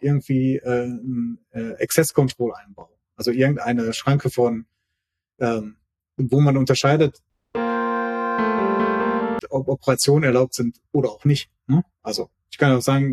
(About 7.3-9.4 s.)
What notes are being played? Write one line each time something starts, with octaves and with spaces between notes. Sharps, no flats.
A#3 F4 C5 G5
A3
G3
A3
A#3
D4 A4 D5 F5